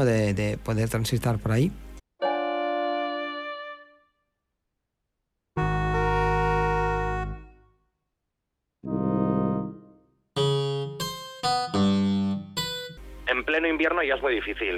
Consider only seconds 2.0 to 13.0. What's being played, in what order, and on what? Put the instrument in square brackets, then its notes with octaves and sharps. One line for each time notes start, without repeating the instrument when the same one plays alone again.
[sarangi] D4 [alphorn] F4 [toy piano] C#5 F#5 G#5 [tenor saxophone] D5
[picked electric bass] G#1 D#3 [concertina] F#4
[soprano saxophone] A#4
[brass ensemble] C2 G#2 D#3 D#4 F4
[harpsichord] C#3
C5
B3
G2
B4